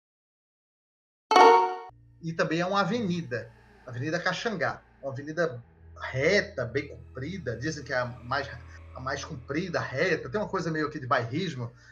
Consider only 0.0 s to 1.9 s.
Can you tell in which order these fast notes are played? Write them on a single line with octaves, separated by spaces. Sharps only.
A4 F#4 A#4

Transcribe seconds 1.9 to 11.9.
e também é uma avenida, Avenida Caxangá, uma avenida reta, bem comprida, dizem que é a mais, a mais comprida, reta, tem uma coisa meio aqui de bairrismo,